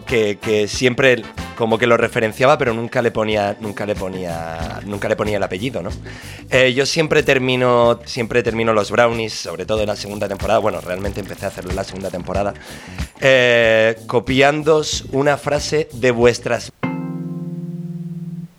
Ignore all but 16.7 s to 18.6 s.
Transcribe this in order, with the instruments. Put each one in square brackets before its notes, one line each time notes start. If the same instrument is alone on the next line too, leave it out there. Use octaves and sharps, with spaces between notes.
[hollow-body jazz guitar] D#3 F3 C4 C5